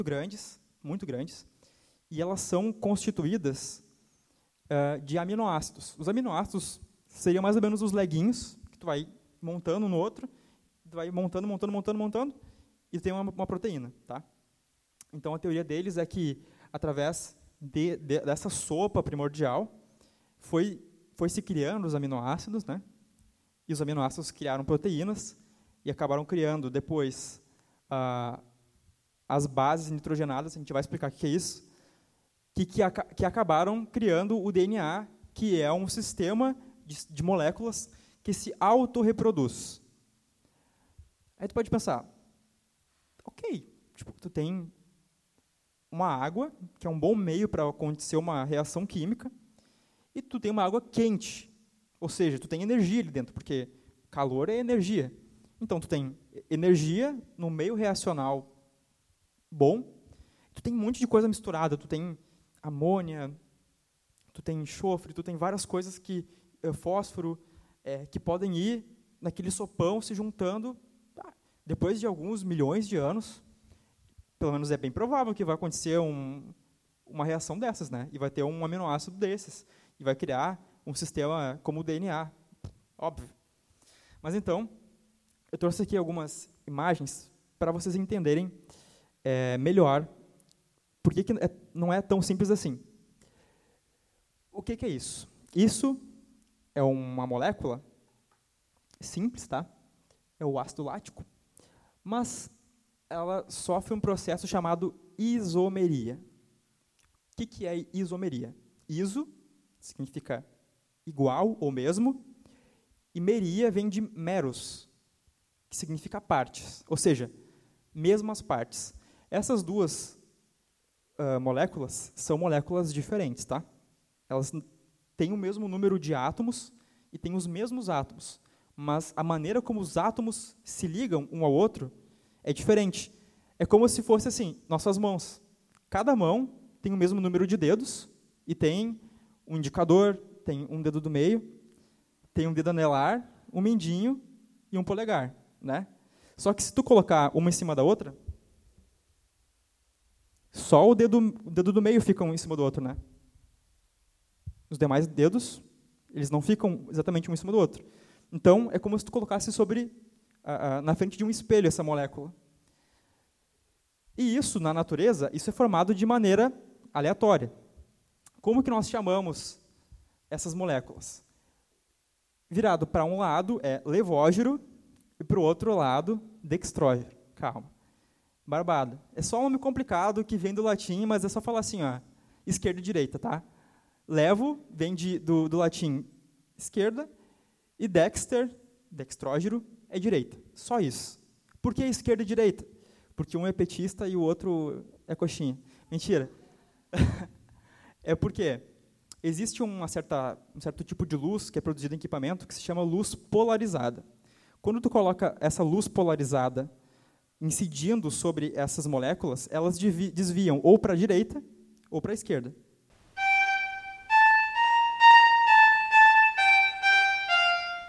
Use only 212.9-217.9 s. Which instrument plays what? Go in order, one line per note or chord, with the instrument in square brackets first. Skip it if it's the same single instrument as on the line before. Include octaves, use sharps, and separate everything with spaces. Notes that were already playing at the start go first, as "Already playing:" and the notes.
[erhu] G5
A5
A#5
A#5
A5
A5
G5
G5
F5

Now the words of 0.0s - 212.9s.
grandes, muito grandes, e elas são constituídas uh, de aminoácidos. Os aminoácidos seriam mais ou menos os leguinhos que tu vai montando no outro, vai montando, montando, montando, montando, e tem uma, uma proteína, tá? Então a teoria deles é que através de, de, dessa sopa primordial foi foi se criando os aminoácidos, né? E os aminoácidos criaram proteínas e acabaram criando depois ah, as bases nitrogenadas. A gente vai explicar o que é isso que, que, que acabaram criando o DNA, que é um sistema de, de moléculas que se autorreproduz. Aí tu pode pensar, ok, tipo, tu tem uma água, que é um bom meio para acontecer uma reação química, e tu tem uma água quente, ou seja, tu tem energia ali dentro, porque calor é energia. Então, tu tem energia no meio reacional bom, tu tem um monte de coisa misturada, tu tem amônia, tu tem enxofre, tu tem várias coisas que é, fósforo é, que podem ir naquele sopão se juntando. Ah, depois de alguns milhões de anos, pelo menos é bem provável que vai acontecer um, uma reação dessas, né? E vai ter um aminoácido desses e vai criar um sistema como o DNA, óbvio. Mas então, eu trouxe aqui algumas imagens para vocês entenderem é, melhor por que, que é, não é tão simples assim? O que, que é isso? Isso é uma molécula simples, tá? É o ácido lático, mas ela sofre um processo chamado isomeria. O que, que é isomeria? Iso significa igual ou mesmo, e meria vem de meros, que significa partes, ou seja, mesmas partes. Essas duas uh, moléculas são moléculas diferentes, tá? Elas têm o mesmo número de átomos e têm os mesmos átomos, mas a maneira como os átomos se ligam um ao outro é diferente. É como se fosse assim, nossas mãos. Cada mão tem o mesmo número de dedos e tem um indicador, tem um dedo do meio, tem um dedo anelar, um mindinho e um polegar, né? Só que se tu colocar uma em cima da outra, só o dedo, o dedo do meio fica um em cima do outro, né? Os demais dedos, eles não ficam exatamente um em cima do outro. Então, é como se tu colocasse sobre na frente de um espelho essa molécula. E isso, na natureza, isso é formado de maneira aleatória. Como que nós chamamos essas moléculas? Virado para um lado é levógero e para o outro lado dextrógero. Calma. Barbada. É só um nome complicado que vem do latim, mas é só falar assim, ó, esquerda e direita, tá? Levo vem de, do, do latim esquerda e dexter, dextrógero, é direita. Só isso. Por que esquerda e direita? Porque um é petista e o outro é coxinha. Mentira. é porque existe uma certa, um certo tipo de luz que é produzida em equipamento que se chama luz polarizada. Quando tu coloca essa luz polarizada incidindo sobre essas moléculas, elas desviam ou para a direita ou para a esquerda.